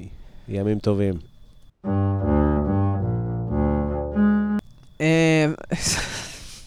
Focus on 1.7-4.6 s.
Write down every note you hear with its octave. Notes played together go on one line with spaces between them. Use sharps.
G2
D2
G2
A#1
D2
G#3